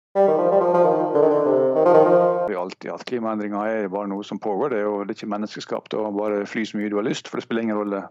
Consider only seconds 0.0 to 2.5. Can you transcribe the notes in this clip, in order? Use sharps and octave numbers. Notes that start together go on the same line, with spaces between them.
G3
D#3
F3
G3
F3
F3
D#3
D3
D#3
D3
C3
D#3
F3
D#3
F3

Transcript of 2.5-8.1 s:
vi alltid hatt. Klimaendringer er bare noe som pågår, det er jo det er ikke menneskeskapt å bare fly så mye du har lyst, for det spiller ingen rolle